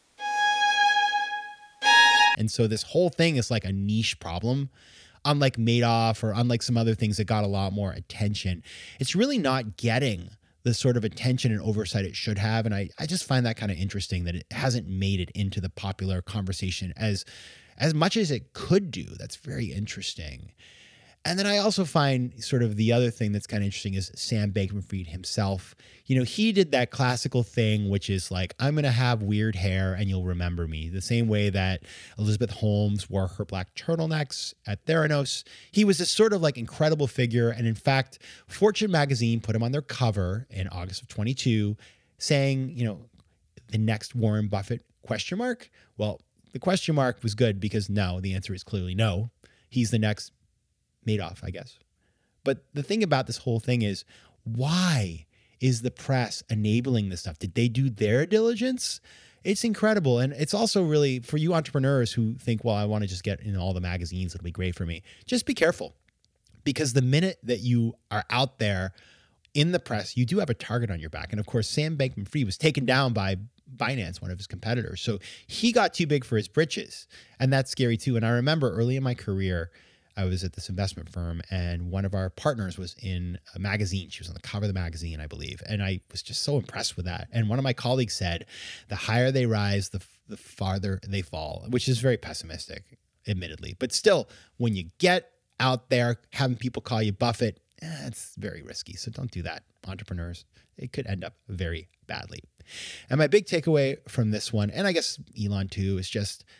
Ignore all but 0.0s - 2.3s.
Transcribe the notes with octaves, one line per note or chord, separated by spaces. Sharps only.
G#5
G#5 A#5